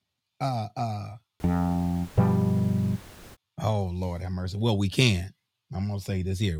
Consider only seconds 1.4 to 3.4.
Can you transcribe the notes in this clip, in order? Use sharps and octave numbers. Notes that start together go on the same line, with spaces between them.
F2
G2 B2 F3 G3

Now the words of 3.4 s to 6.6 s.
Oh Lord have mercy. Well, we can. I'm gonna say this here.